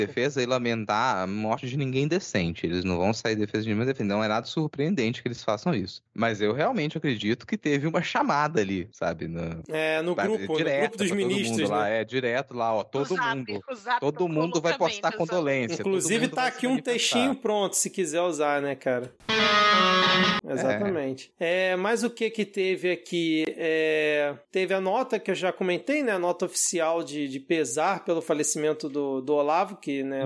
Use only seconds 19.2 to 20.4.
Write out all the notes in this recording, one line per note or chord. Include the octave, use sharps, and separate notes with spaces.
A3
G#3
F#3
G#3
F#3
G#3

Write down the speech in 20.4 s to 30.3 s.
Exatamente. É, mas o que que teve aqui? É, teve a nota que eu já comentei, né? A nota oficial de, de pesar pelo falecimento do, do Olavo, que, né?